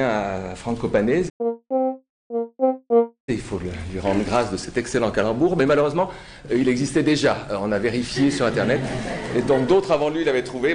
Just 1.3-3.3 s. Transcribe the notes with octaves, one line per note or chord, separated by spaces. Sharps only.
A#3
C4
A#3
C4
A#3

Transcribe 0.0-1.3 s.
à Franco Panese,